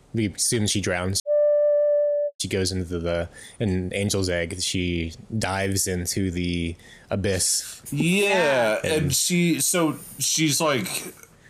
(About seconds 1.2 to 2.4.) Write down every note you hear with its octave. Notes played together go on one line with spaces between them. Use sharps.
D5